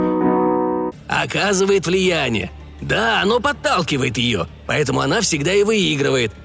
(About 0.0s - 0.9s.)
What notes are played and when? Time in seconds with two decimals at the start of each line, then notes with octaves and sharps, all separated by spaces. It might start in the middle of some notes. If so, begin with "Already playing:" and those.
Already playing: F#3 B3 D#4
0.21 F#3 B3 D#4